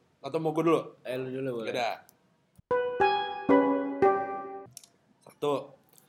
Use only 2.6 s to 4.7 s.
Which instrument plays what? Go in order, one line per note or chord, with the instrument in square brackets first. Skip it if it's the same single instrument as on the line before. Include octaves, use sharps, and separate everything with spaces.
[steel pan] B4
G4 G#5
C#4 G4 B4 B5
G4 D5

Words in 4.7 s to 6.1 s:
Satu.